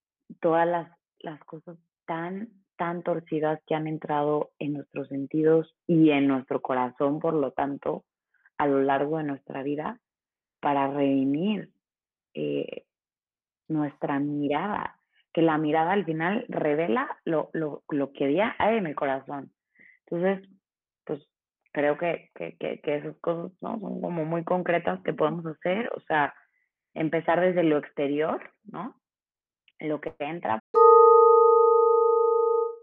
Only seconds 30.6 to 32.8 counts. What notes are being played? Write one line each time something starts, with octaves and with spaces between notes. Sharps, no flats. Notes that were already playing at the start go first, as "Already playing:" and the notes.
A4 A#4 A5 D#6